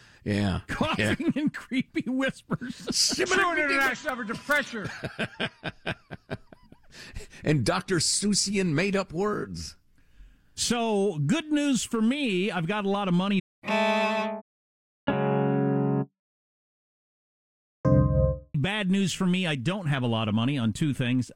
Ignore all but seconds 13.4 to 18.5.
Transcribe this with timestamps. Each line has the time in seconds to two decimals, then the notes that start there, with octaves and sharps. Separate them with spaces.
13.64 G#3 A3
15.08 C#3 F#3 G#3 C#4
17.85 C2 F2 D3 C5 D#5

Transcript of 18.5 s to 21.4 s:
Bad news for me, I don't have a lot of money on two things.